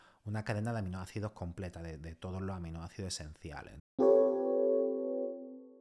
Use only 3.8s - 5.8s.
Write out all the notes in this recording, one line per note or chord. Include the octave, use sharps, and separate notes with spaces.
C4 F4 G4 A4 B4 C#5